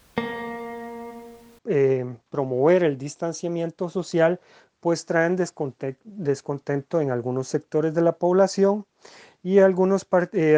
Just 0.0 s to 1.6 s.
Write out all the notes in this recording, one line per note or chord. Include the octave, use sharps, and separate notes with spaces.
A#3